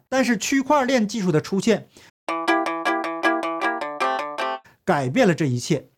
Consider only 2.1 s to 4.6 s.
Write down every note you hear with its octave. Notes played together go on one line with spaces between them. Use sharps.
E3
A#3 E4 G4
E3
A#3 E4 G4
E3
A#3 E4 G4
E3
A#3 E4 G4
D3
A3 C4 G4
D3
A3 C4 G4